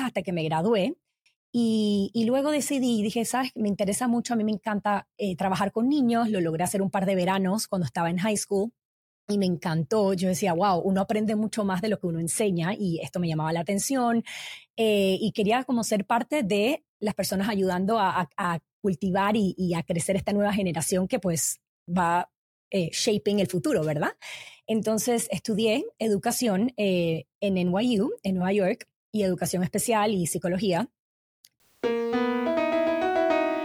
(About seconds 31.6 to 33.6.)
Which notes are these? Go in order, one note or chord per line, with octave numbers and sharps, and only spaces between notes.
A#3
B3
E4
D#4
E4
E4
F#4
E4
D#4